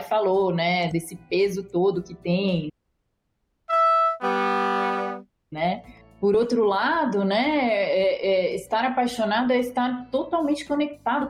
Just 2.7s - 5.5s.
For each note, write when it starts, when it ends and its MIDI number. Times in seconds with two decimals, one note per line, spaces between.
3.70 4.11 76
4.23 5.16 55
4.23 5.16 59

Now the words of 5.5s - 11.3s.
né? Por outro lado, né, é, é, estar apaixonado é estar totalmente conectado